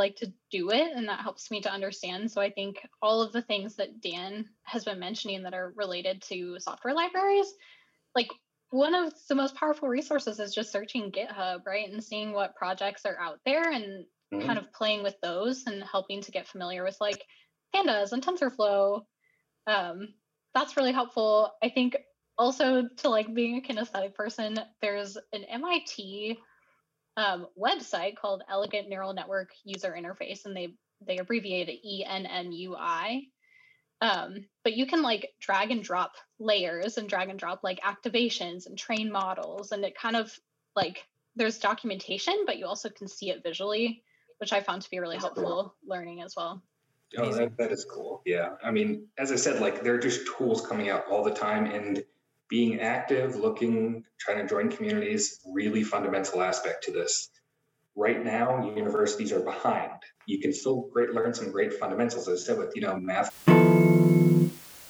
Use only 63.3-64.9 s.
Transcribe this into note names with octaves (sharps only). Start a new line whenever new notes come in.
D#3 F3 B3 E4 A4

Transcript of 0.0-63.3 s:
like to do it and that helps me to understand. So I think all of the things that Dan has been mentioning that are related to software libraries, like one of the most powerful resources is just searching GitHub, right? And seeing what projects are out there and mm-hmm. kind of playing with those and helping to get familiar with like pandas and TensorFlow. Um, that's really helpful. I think also to like being a kinesthetic person, there's an MIT um, website called Elegant Neural Network User Interface, and they they abbreviate it ENNUI. Um, but you can like drag and drop layers and drag and drop like activations and train models, and it kind of like there's documentation, but you also can see it visually, which I found to be really That's helpful cool. learning as well. Oh, that, that is cool. Yeah. I mean, as I said, like there are just tools coming out all the time and being active, looking, trying to join communities, really fundamental aspect to this. Right now, universities are behind. You can still great learn some great fundamentals, as I said, with you know math